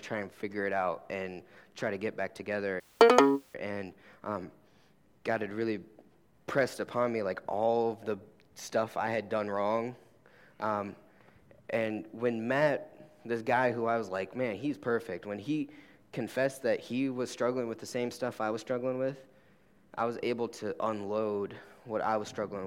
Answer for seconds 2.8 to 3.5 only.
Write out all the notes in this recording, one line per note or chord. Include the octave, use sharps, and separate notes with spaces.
A#3
B3
C#3